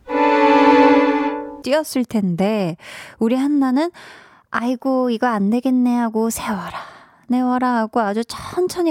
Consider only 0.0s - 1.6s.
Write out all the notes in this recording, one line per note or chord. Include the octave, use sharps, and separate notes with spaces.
C#4 D4 A4 B4 A5